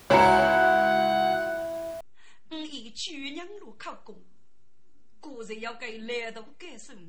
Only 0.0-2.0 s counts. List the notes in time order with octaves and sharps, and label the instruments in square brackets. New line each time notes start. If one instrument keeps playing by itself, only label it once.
[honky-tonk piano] C#2 F#4 C#7 [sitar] E4 [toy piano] C#5 G#5 A#5 [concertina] F#5